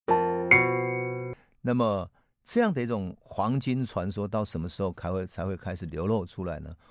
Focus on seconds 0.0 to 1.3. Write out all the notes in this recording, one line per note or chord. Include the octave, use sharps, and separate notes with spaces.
F2 A#4 A5
B2 C7 C#7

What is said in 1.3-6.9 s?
那么，这样的一种黄金传说，到什么时候才会才会开始流露出来呢？